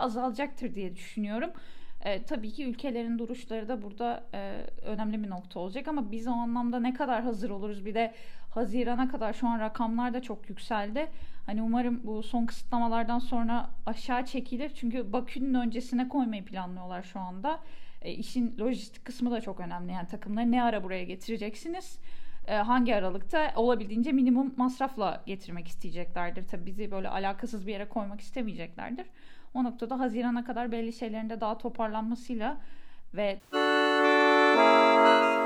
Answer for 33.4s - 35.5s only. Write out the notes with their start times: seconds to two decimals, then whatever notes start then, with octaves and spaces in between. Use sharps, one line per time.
33.53 D4 F#4 A4 E6 F#6
34.03 D6 E6
34.54 A#3 C#4 E4 G#4
35.04 E6 F#6
35.21 D#6 F6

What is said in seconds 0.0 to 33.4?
azalacaktır diye düşünüyorum. E, tabii ki ülkelerin duruşları da burada e, önemli bir nokta olacak ama biz o anlamda ne kadar hazır oluruz bir de Haziran'a kadar şu an rakamlar da çok yükseldi. Hani umarım bu son kısıtlamalardan sonra aşağı çekilir çünkü Bakü'nün öncesine koymayı planlıyorlar şu anda. E, işin lojistik kısmı da çok önemli yani takımları ne ara buraya getireceksiniz? E, hangi aralıkta olabildiğince minimum masrafla getirmek isteyeceklerdir. Tabii bizi böyle alakasız bir yere koymak istemeyeceklerdir. O noktada Haziran'a kadar belli şeylerin de daha toparlanmasıyla ve